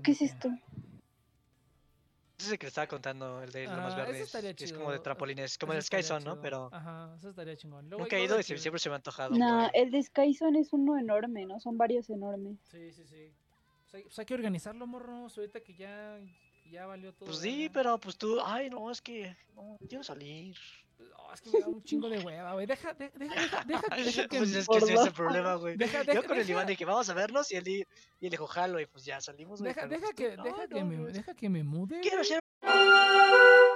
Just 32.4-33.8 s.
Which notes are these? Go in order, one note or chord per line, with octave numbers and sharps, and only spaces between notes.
G4 F6
B4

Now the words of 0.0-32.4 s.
¿qué es esto? Ese es el que le estaba contando, el de Ah, Lomas ese Verdes. es como de trampolines, como Ese el Sky Zone, ¿no? Pero Ajá, eso estaría chingón. Luego nunca he ido y que- siempre se me ha antojado. No, pero- el de Skyzone es uno enorme, ¿no? Son varios enormes. Sí, sí, sí. Pues hay, pues hay que organizarlo, morros. Ahorita que ya, ya valió todo. Pues sí, pero pues tú... Ay, no, es que... No, quiero salir. Oh, es que me da un chingo de hueva, güey. Deja, de- deja, deja, deja, que. Pues es que ese es el problema, güey. Deja, deja, Yo con el Iván dije, vamos a vernos y él, y él dijo, jalo, y pues ya salimos. güey, Deja, deja pues que, deja, no, que no, me, deja que me mude. Quiero hacer